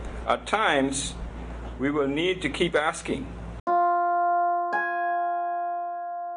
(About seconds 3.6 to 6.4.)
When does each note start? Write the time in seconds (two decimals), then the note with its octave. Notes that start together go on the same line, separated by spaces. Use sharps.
3.67 F4
4.73 G#5